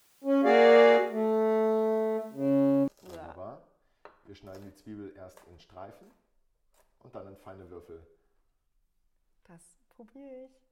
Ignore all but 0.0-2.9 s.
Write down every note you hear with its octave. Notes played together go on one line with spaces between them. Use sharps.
C#4
A#3 F#4 G#4 D5 F5
A3
C#3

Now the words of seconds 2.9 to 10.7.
Uah. Wunderbar. Wir schneiden die Zwiebel erst in Streifen und dann in feine Würfel. Das probiere ich.